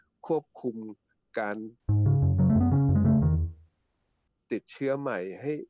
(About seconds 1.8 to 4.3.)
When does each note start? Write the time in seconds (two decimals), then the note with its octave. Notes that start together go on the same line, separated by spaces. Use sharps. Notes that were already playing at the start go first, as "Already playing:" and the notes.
1.89 G#2
2.06 C#3
2.22 F#2
2.39 C#3 F#3
2.50 A3
2.56 F#2 B3
2.71 C#3 C#4
2.89 F#2
2.95 G#3
3.04 C#3 A3
3.21 E2 D#3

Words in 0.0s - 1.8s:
ควบคุมการ